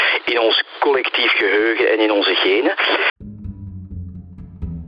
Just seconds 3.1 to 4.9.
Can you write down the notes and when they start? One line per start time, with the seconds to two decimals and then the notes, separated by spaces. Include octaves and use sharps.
3.20 G#2
3.44 G2
3.67 F#2
3.91 F2
4.15 F2
4.38 F2
4.62 E2